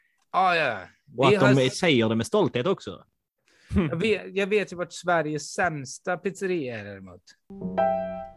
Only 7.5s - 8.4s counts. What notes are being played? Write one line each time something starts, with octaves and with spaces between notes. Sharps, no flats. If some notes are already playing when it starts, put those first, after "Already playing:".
Already playing: G3
F#2
E5 G5